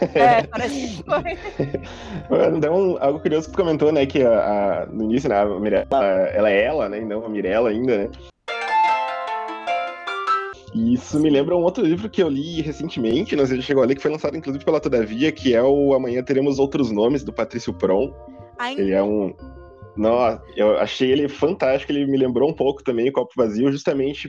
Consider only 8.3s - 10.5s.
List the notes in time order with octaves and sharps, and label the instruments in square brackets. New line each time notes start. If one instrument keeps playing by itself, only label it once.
[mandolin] A#3 D5 F5
G5
F4 F5 A5
F5
C4 E5 G5
F4
A3
E4
C4 D5 F5
F4
G4 D6 F6
G4 E6 G6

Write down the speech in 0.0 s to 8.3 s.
É, parece que foi. então, algo curioso que tu comentou, né, que a, a, no início, né, a Mirella, ela é ela, né, e não a Mirella ainda, né?